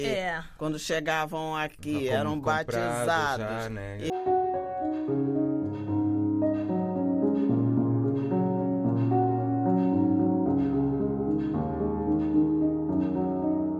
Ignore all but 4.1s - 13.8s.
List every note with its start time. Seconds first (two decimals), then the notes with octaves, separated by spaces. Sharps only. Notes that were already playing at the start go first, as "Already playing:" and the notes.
Already playing: F#4
4.26 F#4
4.54 C#5
4.80 D#4
5.08 C#3
5.34 D#4
5.62 G#2
5.88 G#2
6.15 G#2
6.42 D#5
6.69 F#3
6.95 C#4
7.22 G#3
7.49 A#2
7.77 A#2
8.04 C#3
8.31 F#3
8.57 C#4
8.85 A#2
9.11 F#4
9.38 C#4
9.65 F#3
9.92 G#2
10.19 F#3
10.46 C#2
10.73 C#3
11.00 G#3
11.26 D#3
11.54 D#2
11.80 G#3
12.07 D#3
12.34 D#3
12.61 D#4
12.89 F#2
13.15 F#3
13.42 D#4